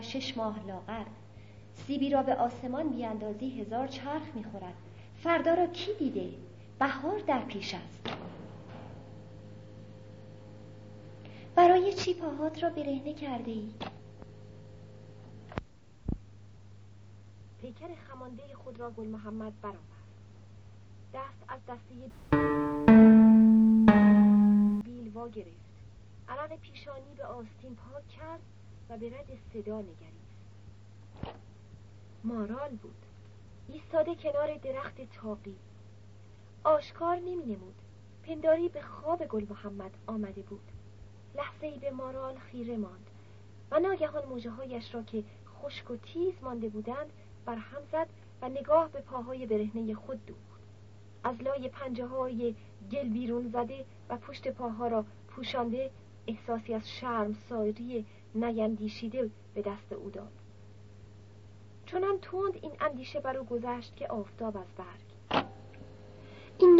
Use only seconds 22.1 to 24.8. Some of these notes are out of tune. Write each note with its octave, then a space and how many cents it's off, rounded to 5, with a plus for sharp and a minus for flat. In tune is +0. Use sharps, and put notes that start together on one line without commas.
D3 +5
A3 +5
G#3 -10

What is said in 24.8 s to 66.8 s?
بیل وا گرفت عرق پیشانی به آستین پاک کرد و به رد صدا نگریست مارال بود. ایستاده کنار درخت تاقی آشکار نمی نمود پنداری به خواب گل محمد آمده بود. لحظه ای به مارال خیره ماند و ناگهان موجه هایش را که خشک و تیز مانده بودند بر هم زد و نگاه به پاهای برهنه خود دوخت. از لای پنجه های گل بیرون زده و پشت پاها را پوشانده احساسی از شرم سایری نیندیشیده به دست او داد. چنان تند این اندیشه بر او گذشت که آفتاب از برگ. این